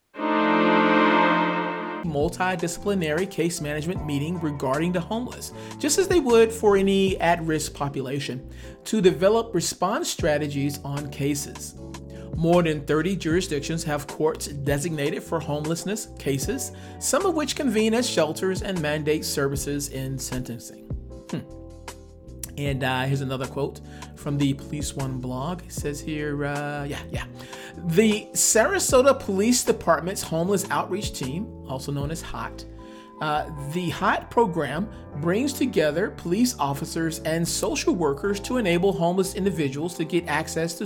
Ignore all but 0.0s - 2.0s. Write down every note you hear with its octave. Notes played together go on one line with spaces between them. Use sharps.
F3 A3 D4 D#4 C5